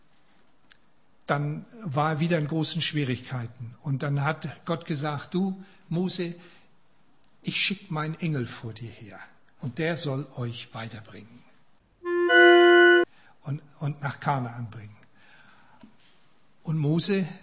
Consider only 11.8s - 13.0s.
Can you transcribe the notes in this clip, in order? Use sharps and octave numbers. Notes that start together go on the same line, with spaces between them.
F4
F4 B4 F#6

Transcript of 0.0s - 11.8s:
dann war er wieder in großen Schwierigkeiten. Und dann hat Gott gesagt, du Mose, ich schicke meinen Engel vor dir her und der soll euch weiterbringen